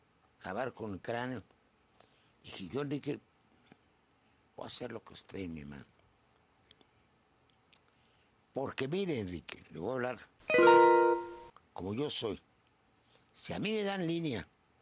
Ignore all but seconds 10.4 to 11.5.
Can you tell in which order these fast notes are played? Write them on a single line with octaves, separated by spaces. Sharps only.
D#5 B4 F4 A#4 A#5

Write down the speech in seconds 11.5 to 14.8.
como yo soy. Si a mí me dan línea,